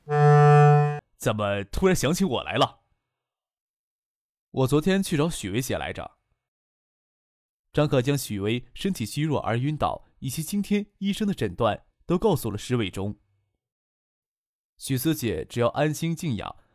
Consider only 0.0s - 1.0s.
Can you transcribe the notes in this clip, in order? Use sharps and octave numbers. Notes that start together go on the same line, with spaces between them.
D3